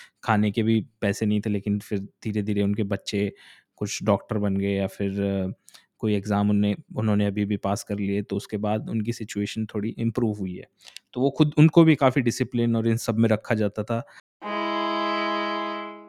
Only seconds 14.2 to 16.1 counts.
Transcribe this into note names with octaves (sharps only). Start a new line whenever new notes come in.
G#3 E4